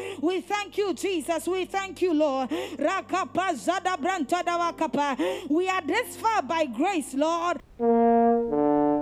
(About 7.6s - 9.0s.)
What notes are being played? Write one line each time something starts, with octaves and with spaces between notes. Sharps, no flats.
A#3
D3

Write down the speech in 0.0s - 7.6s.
We thank you, Jesus. We thank you, Lord. Da. We are this far by grace, Lord.